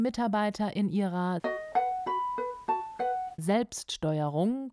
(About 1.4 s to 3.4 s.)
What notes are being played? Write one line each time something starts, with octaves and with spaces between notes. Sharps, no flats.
F#4 D#5
B4 F#5
F#4 B5
B4
F#4 A5
B4 F#5